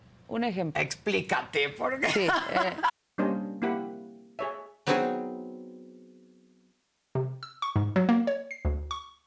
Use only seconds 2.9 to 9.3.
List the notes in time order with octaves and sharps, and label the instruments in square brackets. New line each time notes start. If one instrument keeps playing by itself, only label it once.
[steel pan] G3 A#3 C#4 D4 C5 D#5
A#3 C4 E4 G4 F#5 B5
G#4 C#5 E5
[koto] F#3 B3 C4 D#4 F#4 G#4
[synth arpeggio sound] C3
E6
C#6
G#2
F#3
A#3
C#5
C7
D2
C#6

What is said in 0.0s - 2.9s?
un ejemplo. Explícate, ¿por qué? Sí, eh,